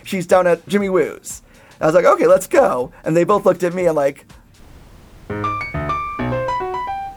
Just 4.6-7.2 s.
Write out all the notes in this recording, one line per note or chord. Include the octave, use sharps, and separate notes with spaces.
G#2
D6
C#7
D2
D6
B1
C5
B5
F#4
B5
G5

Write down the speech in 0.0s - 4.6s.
She's down at Jimmy Woo's." I was like, "Okay, let's go." And they both looked at me and like,